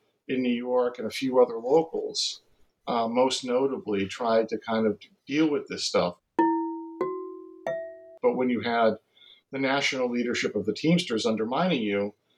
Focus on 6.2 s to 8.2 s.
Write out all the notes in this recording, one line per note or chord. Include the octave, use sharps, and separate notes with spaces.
E4
F#4
E5